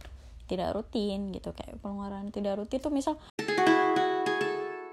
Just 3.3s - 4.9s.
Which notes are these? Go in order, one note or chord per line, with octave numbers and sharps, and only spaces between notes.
A4
G#4
F#4
E4
F#4
G#4
A4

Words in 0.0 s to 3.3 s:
tidak rutin gitu. Kayak pengeluaran tidak rutin tuh misal